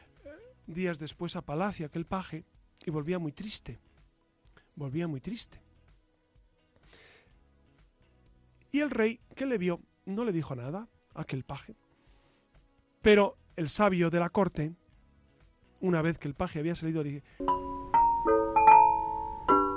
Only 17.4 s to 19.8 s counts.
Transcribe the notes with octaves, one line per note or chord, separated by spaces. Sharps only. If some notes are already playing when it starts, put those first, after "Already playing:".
Already playing: C#4 F#4 C#5
B5
A#5
E4 A4 C#5
A5
A5
A#5
D4 G4 B4 B5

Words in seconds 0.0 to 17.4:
eh, días después a Palacio aquel paje y volvía muy triste. Volvía muy triste. Y el rey, que le vio, no le dijo nada a aquel paje. Pero el sabio de la corte, una vez que el paje había salido, dije,